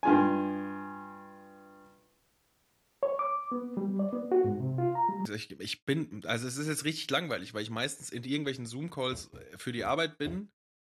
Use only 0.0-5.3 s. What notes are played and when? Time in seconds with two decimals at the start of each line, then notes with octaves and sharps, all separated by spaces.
0.03 G2 F4 G#5
3.03 C#5
3.19 D6
3.52 B3
3.77 G3
3.99 D5
4.13 B3
4.32 F#4
4.44 G#2
4.60 C3
4.78 F4
4.95 A#5
5.09 G3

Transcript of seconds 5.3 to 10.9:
so. Ich, ich bin, also es ist jetzt richtig langweilig, weil ich meistens in irgendwelchen Zoom-Calls äh, für die Arbeit bin.